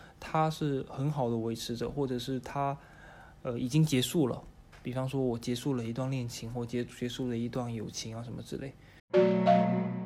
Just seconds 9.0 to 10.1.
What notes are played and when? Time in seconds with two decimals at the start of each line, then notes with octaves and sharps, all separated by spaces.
9.14 B2 F#3 A3 F#4 D5
9.46 D#5 F5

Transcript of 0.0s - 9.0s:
它是很好的维持着，或者是它呃已经结束了。比方说，我结束了一段恋情，或结结束了一段友情啊，什么之类，